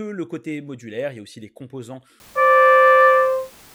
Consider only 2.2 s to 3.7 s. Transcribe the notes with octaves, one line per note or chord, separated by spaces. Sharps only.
C5 D5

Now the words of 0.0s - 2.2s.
le côté modulaire, il y a aussi les composants